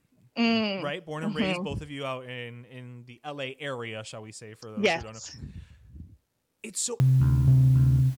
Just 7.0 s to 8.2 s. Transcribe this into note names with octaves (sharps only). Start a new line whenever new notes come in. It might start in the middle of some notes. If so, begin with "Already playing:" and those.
Already playing: C3
D2
C3
D2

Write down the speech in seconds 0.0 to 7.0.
Mm, right? Born and mhm. raised, both of you out in in the LA area, shall we say? For those Yes. who don't know, it's so